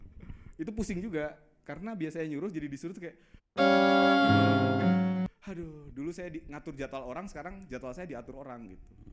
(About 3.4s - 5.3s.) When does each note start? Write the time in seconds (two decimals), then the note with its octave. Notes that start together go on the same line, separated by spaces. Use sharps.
3.58 G3 C#4 C#5 F5
4.22 G#2 C3 E3
4.78 F#3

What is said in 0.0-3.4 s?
Itu pusing juga. Karena biasanya nyuruh jadi disuruh tuh kayak